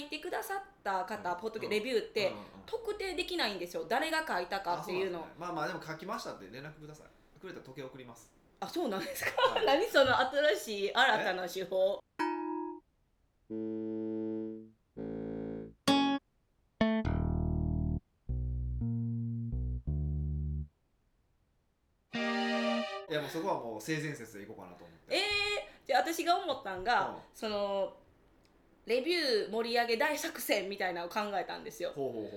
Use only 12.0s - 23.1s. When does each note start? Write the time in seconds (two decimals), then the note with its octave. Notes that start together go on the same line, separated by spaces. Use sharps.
12.19 D#4 F4 A#5 B5 G#6
13.51 A2
14.97 A1
15.88 F#1 C#4
16.81 A3
17.05 D#1
18.29 B1
18.81 A#2
19.52 B1
19.87 D2
22.15 A#3 G4 D5 D#5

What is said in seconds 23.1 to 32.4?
いやもうそこはもう性善説でいこうかなと思って。えー、じゃあ私が思ったんが、うん。そのレビュー盛り上げ大作戦みたいなのを考えたんですよ。